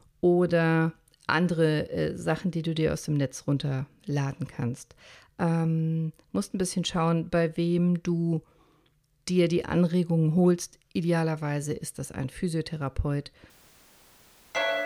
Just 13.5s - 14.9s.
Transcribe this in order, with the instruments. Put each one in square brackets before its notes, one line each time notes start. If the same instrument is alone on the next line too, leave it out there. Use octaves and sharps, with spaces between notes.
[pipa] A#3 D4 C#5 [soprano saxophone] E5 [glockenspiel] F#6 C7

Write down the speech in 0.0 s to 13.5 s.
oder andere äh, Sachen, die du dir aus dem Netz runterladen kannst. Ähm, musst ein bisschen schauen, bei wem du dir die Anregungen holst. Idealerweise ist das ein Physiotherapeut